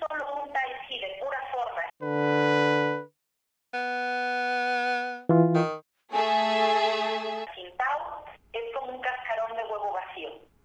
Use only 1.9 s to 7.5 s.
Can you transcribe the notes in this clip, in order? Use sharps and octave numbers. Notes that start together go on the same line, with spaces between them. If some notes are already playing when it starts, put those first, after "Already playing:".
D3 B4
B3
E3 F4
D#3
A3 G#4 E5 G#5